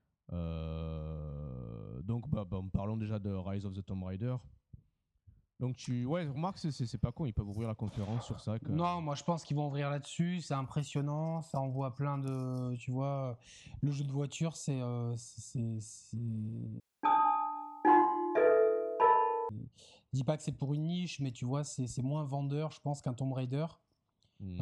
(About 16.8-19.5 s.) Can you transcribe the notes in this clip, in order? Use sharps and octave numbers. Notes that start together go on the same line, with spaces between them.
D4 G#5 A5 D#6
D#4 F4 F#5 C6
A4 B4 D#5 E5
A#4 D#5 A5 B5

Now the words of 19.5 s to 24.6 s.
dis pas que c'est pour une niche, mais tu vois, c'est moins vendeur, je pense, qu'un Tomb Raider. Hmm.